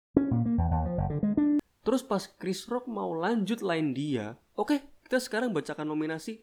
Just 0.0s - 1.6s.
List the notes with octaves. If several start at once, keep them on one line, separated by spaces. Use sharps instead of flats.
C#4
A#2
A#3
E2
D#2
F3
F#1
D3
G#3
D4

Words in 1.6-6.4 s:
Terus pas Chris Rock mau lanjut line dia, oke okay, kita sekarang bacakan nominasi.